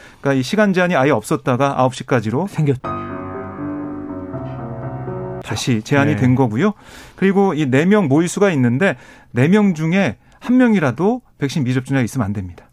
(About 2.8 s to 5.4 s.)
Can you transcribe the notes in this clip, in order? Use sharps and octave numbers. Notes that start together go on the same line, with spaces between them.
G1 D#6
F#2
G3
D3
G1
F#2
C2
A#2
C2
F#3